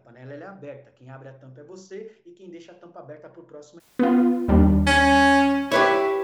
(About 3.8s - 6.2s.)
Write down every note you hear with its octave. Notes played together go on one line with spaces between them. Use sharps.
B3 F4
D#2 G3 D4
C#4
E4 G4 B4 C#5